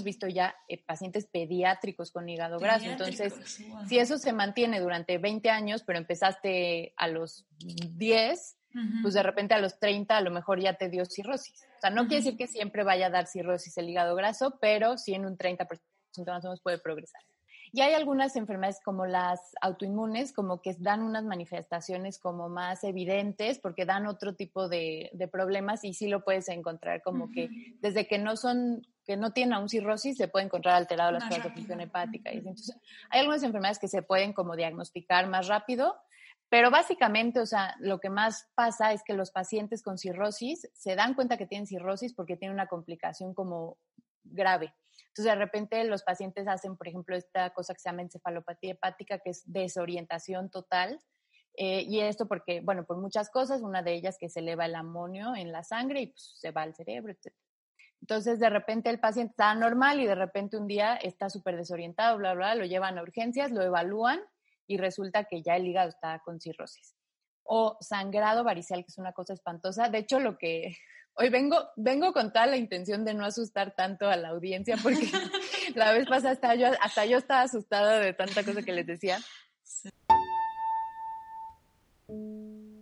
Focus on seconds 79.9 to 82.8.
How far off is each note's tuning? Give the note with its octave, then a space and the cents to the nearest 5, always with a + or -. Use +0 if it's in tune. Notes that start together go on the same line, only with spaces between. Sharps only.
A5 +20
A3 -45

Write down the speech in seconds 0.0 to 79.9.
visto ya eh, pacientes pediátricos con hígado graso, entonces, si eso se mantiene durante 20 años, pero empezaste a los 10, pues de repente a los 30 a lo mejor ya te dio cirrosis. O sea, no quiere decir que siempre vaya a dar cirrosis el hígado graso, pero sí en un 30% más o menos puede progresar. Y hay algunas enfermedades como las autoinmunes, como que dan unas manifestaciones como más evidentes porque dan otro tipo de, problemas y sí lo puedes encontrar como que desde que no son, que no tienen aún cirrosis, se puede encontrar alterado las pruebas de función hepática. Y entonces, hay algunas enfermedades que se pueden como diagnosticar más rápido, pero básicamente, o sea, lo que más pasa es que los pacientes con cirrosis se dan cuenta que tienen cirrosis porque tienen una complicación como grave. Entonces, de repente los pacientes hacen, por ejemplo, esta cosa que se llama encefalopatía hepática, que es desorientación total. Eh, y esto porque, bueno, por muchas cosas, una de ellas que se eleva el amonio en la sangre y pues, se va al cerebro, etc. Entonces, de repente el paciente está normal y de repente un día está súper desorientado, bla, bla, lo llevan a urgencias, lo evalúan y resulta que ya el hígado está con cirrosis. O sangrado varicial, que es una cosa espantosa. De hecho, lo que Hoy vengo, vengo con toda la intención de no asustar tanto a la audiencia porque la vez pasada hasta yo, hasta yo estaba asustada de tanta cosa que les decía.